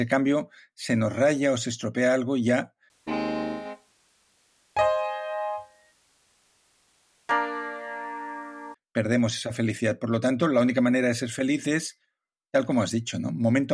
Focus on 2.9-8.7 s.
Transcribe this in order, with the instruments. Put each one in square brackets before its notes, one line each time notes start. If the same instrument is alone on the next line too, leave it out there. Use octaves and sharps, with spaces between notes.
[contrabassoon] D#2 [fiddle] G#3 C4
[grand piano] C5 D#5 G#5
[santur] A#3 D4